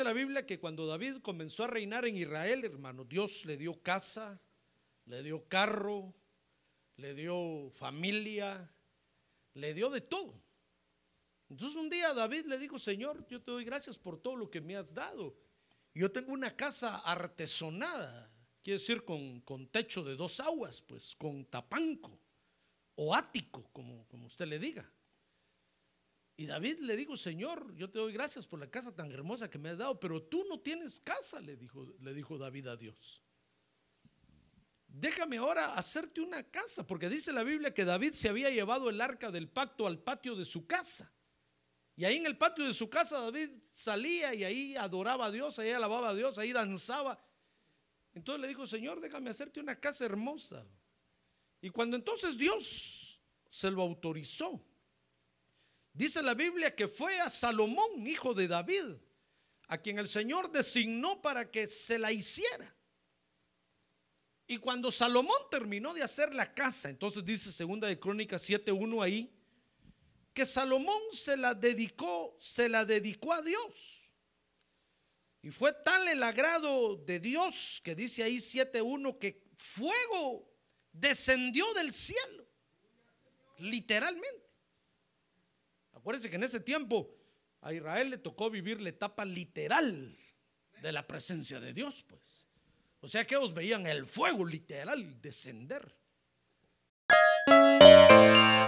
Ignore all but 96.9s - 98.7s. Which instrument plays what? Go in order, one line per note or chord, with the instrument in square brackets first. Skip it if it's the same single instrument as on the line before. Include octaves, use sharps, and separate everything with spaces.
[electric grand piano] D#5 F5 G#6
C#4 E5
[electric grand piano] F#2 [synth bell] D5 D#5
[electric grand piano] A2 C5 D7
[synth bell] F7